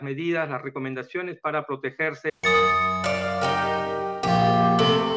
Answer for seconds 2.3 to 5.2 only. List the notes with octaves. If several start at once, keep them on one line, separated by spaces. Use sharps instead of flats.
F#2 D#6 A6 C#7
D5 F5
D#4 G4 A#4
A#1 F4 G4
C3 A3 A4